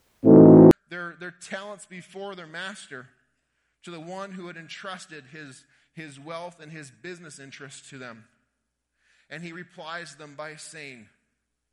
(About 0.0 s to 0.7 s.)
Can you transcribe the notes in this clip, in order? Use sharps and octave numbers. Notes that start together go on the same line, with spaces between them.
A2 E3 A3 C4 D#4 F#4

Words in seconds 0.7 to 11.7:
their, their talents before their master to the one who had entrusted his, his wealth and his business interests to them. And he replies them by saying,